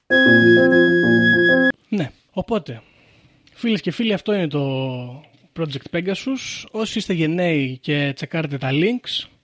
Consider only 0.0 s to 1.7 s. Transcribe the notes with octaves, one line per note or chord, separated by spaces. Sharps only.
C4 G#6
A#2
F3
C4
F3 G#6
F3
A#2
F3
F3
C4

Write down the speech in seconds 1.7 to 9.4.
Ναι. Οπότε, φίλες και φίλοι, αυτό είναι το Project Pegasus. Όσοι είστε γενναίοι και τσεκάρετε τα links,